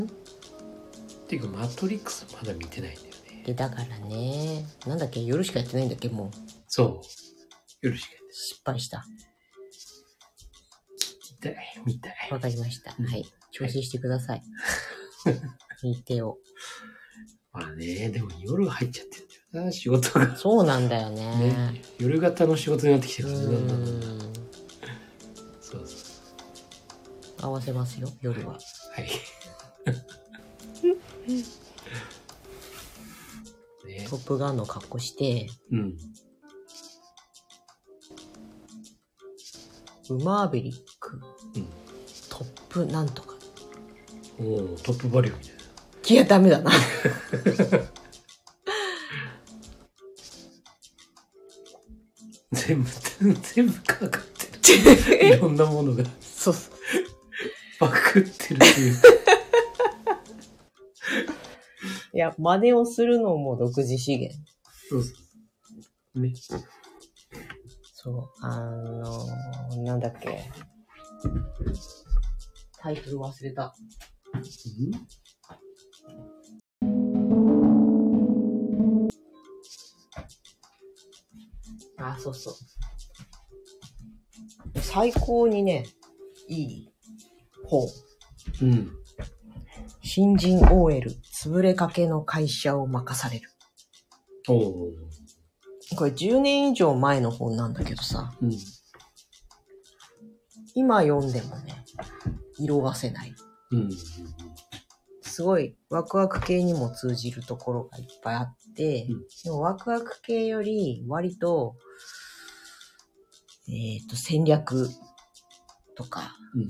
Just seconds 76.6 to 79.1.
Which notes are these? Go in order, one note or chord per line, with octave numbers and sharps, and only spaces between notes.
G#3 B3
G#3 B3
A3 C#4
B3 D4
A3 C#4
G#3 B3
G#3
A3